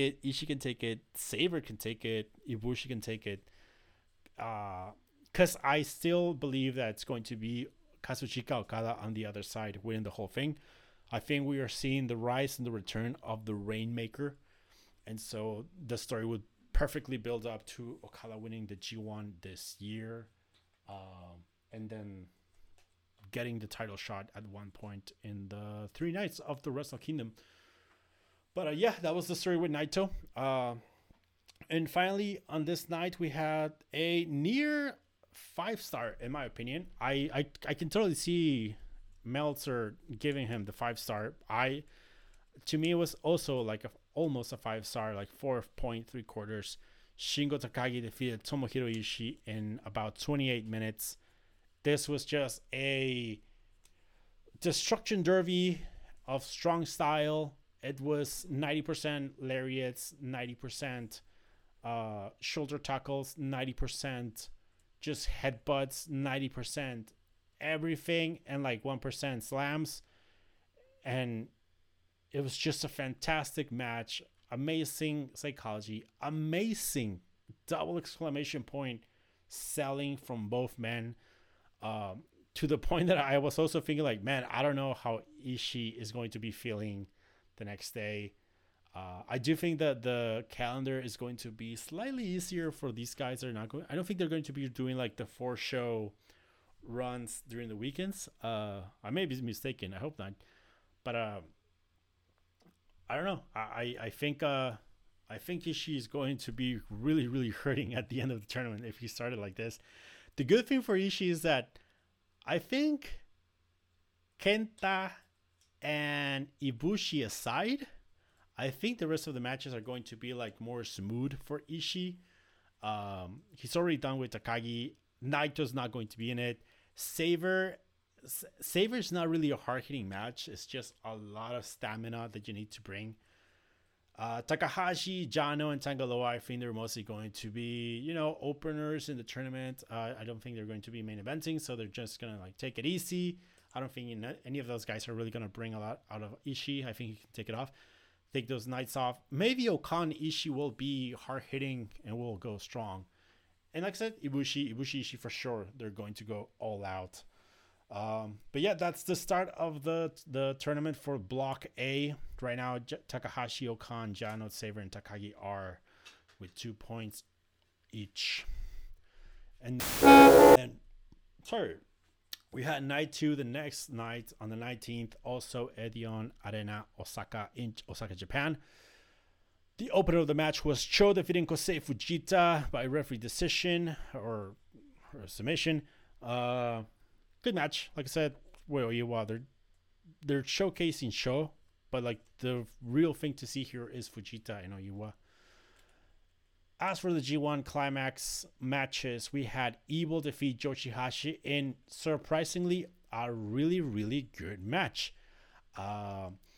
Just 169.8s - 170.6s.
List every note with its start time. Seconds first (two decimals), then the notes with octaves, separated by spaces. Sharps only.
170.02 C#2 C#3 E3 C#4
170.36 D4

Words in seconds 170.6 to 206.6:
then, sorry, we had night two the next night on the 19th, also Edion Arena, Osaka, in Osaka, Japan. The opener of the match was Sho defeating Kosei Fujita by referee decision or, or submission. Uh, good match. Like I said, well, yeah, they're they're showcasing Sho, but like the real thing to see here is Fujita and Oiwa. As for the G1 climax matches, we had Evil defeat Yoshihashi in surprisingly a really, really good match. Uh,